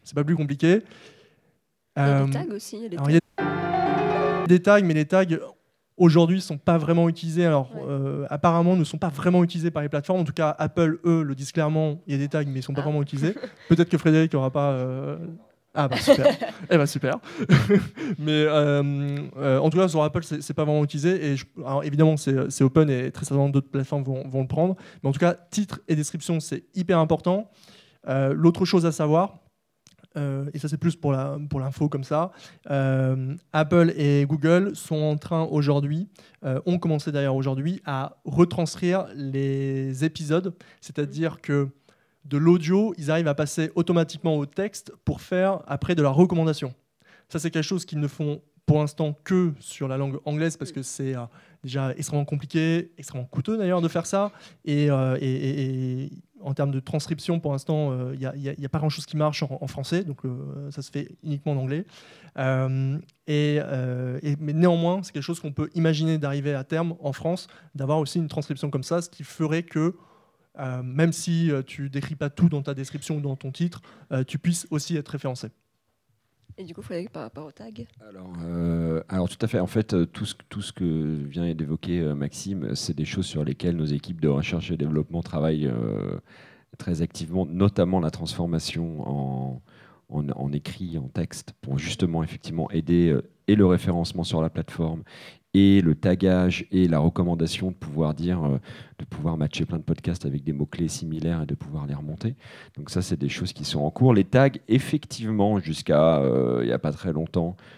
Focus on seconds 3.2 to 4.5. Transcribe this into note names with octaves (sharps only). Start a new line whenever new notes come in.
G2 D3 F3 G4
F4
F4
F#4
G2 D3 F3 G4
G#4
G#4
D5
C#5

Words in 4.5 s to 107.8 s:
des tags, mais les tags aujourd'hui sont pas vraiment utilisés. Alors, Ouais. euh, apparemment, ne sont pas vraiment utilisés par les plateformes. En tout cas, Apple, eux, le disent clairement. Il y a des tags, mais ils sont pas Ah. vraiment utilisés. Peut-être que Frédéric n'aura pas. euh, Ah bah super. eh bah super. Mais euh, euh, en tout cas sur Apple c'est pas vraiment utilisé et je- alors, évidemment c'est open et très certainement d'autres plateformes vont, vont le prendre. Mais en tout cas titre et description c'est hyper important. Euh, L'autre chose à savoir. et ça c'est plus pour la pour l'info comme ça. Apple et Google sont en train aujourd'hui, ont commencé d'ailleurs aujourd'hui à retranscrire les épisodes, c'est-à-dire que de l'audio, ils arrivent à passer automatiquement au texte pour faire après de la recommandation. Ça, c'est quelque chose qu'ils ne font pour l'instant que sur la langue anglaise parce que c'est euh, déjà extrêmement compliqué, extrêmement coûteux d'ailleurs de faire ça. Et, euh, et- et- et en termes de transcription, pour l'instant, il n'y a, pas grand-chose qui marche en, en français, donc euh, ça se fait uniquement en anglais. Euh, et, euh, et- mais néanmoins, c'est quelque chose qu'on peut imaginer d'arriver à terme en France, d'avoir aussi une transcription comme ça, ce qui ferait que euh, même si euh, tu décris pas tout dans ta description ou dans ton titre, euh, tu puisses aussi être référencé. Et du coup, Frédéric, par rapport au tag? Alors, euh, alors tout à fait. En fait, tout ce, tout ce que vient d'évoquer euh, Maxime, c'est des choses sur lesquelles nos équipes de recherche et développement travaillent euh, très activement, notamment la transformation en, en, en écrit, en texte, pour justement effectivement aider euh, et le référencement sur la plateforme et le tagage et la recommandation de pouvoir dire, euh, de pouvoir matcher plein de podcasts avec des mots-clés similaires et de pouvoir les remonter. Donc ça, c'est des choses qui sont en cours. Les tags, effectivement, jusqu'à euh, il n'y a pas très longtemps,